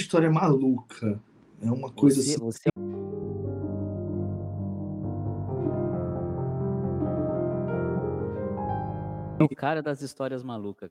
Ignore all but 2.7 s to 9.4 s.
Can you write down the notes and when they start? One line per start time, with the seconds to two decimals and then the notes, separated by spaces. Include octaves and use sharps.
2.76 G2 F4
2.93 G4
2.99 D#3
3.10 G#4
3.22 G1
3.27 G4
3.44 G1 C#4
3.62 D#4
3.67 G2
3.79 D#4
3.90 D#3
3.95 F4
4.08 D#4
4.13 G1 F4
4.35 G1
4.58 G2
4.80 D#3
5.03 G1
5.25 G1
5.48 C3 G4
5.56 F4
5.65 D#4
5.71 G3 F4
5.93 F2
6.16 F2
6.38 C3
6.60 G3
6.84 F2
7.00 D#4
7.06 F2
7.17 D#4
7.29 C3
7.34 F4
7.51 G3 G4
7.68 A#4
7.73 F2
7.85 G4
7.96 F2
8.02 G#4
8.18 G#2 A#4
8.36 C5
8.42 G3
8.57 G#5
8.64 G#1
8.69 G5